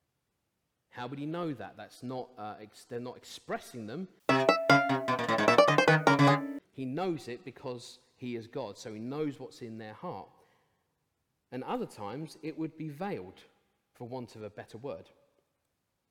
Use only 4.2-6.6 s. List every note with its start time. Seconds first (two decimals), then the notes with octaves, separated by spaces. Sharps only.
4.29 C3 E5
4.49 E5
4.69 C#3 F5
4.89 C3
5.08 B2
5.19 A#2
5.29 A2
5.38 G#2
5.48 A#2 E5
5.58 D5
5.68 D3 D#5
5.78 C5
5.88 D#3 B4
6.07 C#3 A#4
6.19 C#3
6.27 D3 G#4